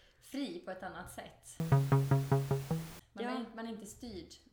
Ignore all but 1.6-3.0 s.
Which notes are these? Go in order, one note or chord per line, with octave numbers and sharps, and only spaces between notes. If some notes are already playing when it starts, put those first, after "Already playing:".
Already playing: E3
C#3
C#3
C#3
C#3
C#3
E3